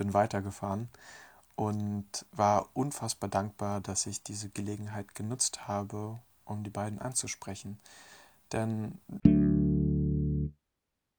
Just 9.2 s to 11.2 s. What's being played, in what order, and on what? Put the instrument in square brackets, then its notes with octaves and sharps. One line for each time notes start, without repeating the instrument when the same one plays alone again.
[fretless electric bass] D2 F#3 A3 D4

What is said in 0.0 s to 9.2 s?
bin weitergefahren und war unfassbar dankbar, dass ich diese Gelegenheit genutzt habe, um die beiden anzusprechen. Denn